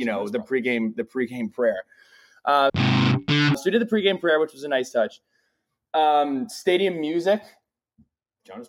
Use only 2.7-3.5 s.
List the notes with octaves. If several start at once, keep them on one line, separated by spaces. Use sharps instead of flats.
G#2 C3
D3